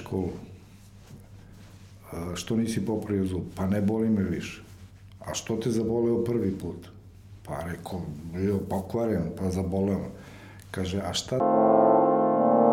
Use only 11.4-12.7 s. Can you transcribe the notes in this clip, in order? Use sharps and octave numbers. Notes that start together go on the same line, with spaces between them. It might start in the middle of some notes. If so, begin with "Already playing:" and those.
Already playing: D#3 A3 C4 F4
A2
A#2